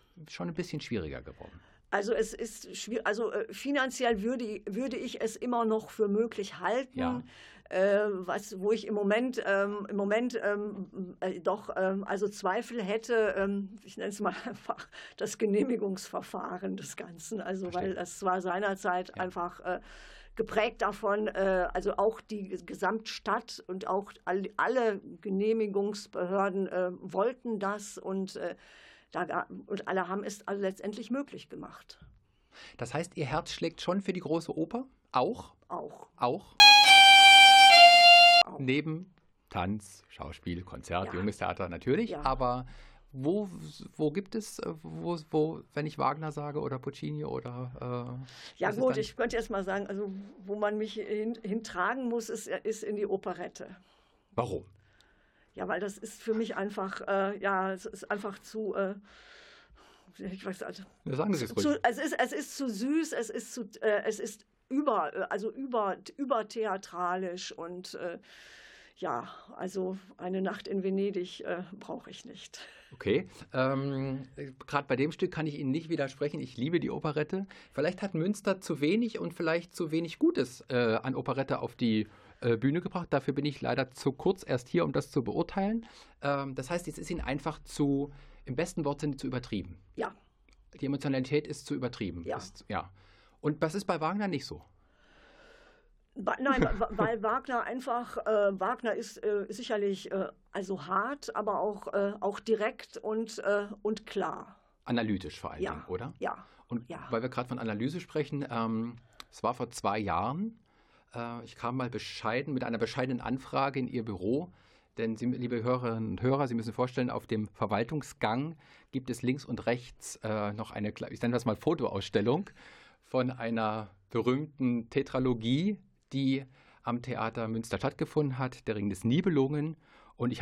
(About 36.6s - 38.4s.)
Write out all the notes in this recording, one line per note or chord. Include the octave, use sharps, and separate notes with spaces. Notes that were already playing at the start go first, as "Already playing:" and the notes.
Already playing: G#5
G5
F5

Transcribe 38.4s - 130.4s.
auch. Neben Tanz, Schauspiel, Konzert, ja. junges Theater natürlich. Ja. Aber wo, wo gibt es, äh, wo, wo, wenn ich Wagner sage oder Puccini oder. Äh, ja, gut, ich könnte jetzt mal sagen, also wo man mich hin, hintragen muss, ist, ist in die Operette. Warum? Ja, weil das ist für mich einfach, äh, ja, es ist einfach zu. Äh, ich weiß also. Sagen Sie es ruhig. Zu, es, ist, es ist zu süß, es ist zu, äh, es ist über, also über, übertheatralisch und äh, ja, also eine Nacht in Venedig äh, brauche ich nicht. Okay, ähm, gerade bei dem Stück kann ich Ihnen nicht widersprechen. Ich liebe die Operette. Vielleicht hat Münster zu wenig und vielleicht zu wenig Gutes äh, an Operette auf die äh, Bühne gebracht. Dafür bin ich leider zu kurz erst hier, um das zu beurteilen. Ähm, das heißt, es ist Ihnen einfach zu im besten Wortsinne zu übertrieben. Ja. Die Emotionalität ist zu übertrieben. Ja. Ist, ja. Und was ist bei Wagner nicht so? Nein, weil Wagner einfach, äh, Wagner ist äh, sicherlich äh, also hart, aber auch, äh, auch direkt und, äh, und klar. Analytisch vor allen ja. Dingen, oder? Ja. Und ja. weil wir gerade von Analyse sprechen, ähm, es war vor zwei Jahren, äh, ich kam mal bescheiden mit einer bescheidenen Anfrage in Ihr Büro denn Sie, liebe Hörerinnen und Hörer, Sie müssen sich vorstellen, auf dem Verwaltungsgang gibt es links und rechts äh, noch eine, ich nenne das mal Fotoausstellung von einer berühmten Tetralogie, die am Theater Münster stattgefunden hat, der Ring des Nibelungen. Und ich